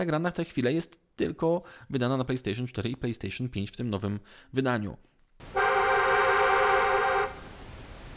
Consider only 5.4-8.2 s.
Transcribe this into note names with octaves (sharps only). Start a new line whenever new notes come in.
G4 G#4 A#4 C5 F#5 G5